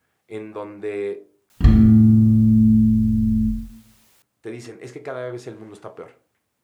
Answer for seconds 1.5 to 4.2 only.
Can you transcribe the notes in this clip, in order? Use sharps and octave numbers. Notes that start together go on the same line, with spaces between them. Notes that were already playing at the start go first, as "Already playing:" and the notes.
F1 A2